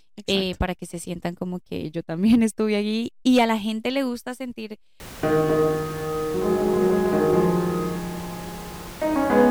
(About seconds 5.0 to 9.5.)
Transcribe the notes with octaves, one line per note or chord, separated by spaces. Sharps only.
D#3
D#3
F#3
G#3
F#3
G#3
F#3
G#3
F#3
G#3
F#3
G#3
D#3 F#3
F3 G#3
D#4
C#4
G#3 B3